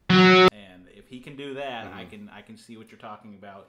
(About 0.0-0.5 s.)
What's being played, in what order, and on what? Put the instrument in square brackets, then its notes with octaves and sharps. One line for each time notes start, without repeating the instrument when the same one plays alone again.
[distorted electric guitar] F#3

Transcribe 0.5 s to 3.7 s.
And if he can do that, I Mm-hmm. can I can see what you're talking about.